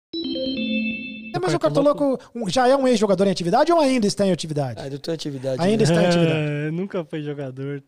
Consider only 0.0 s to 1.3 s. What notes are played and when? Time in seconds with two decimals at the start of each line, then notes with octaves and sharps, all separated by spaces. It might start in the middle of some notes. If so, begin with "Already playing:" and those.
0.13 E4
0.24 C4
0.35 C5
0.46 C4
0.57 A3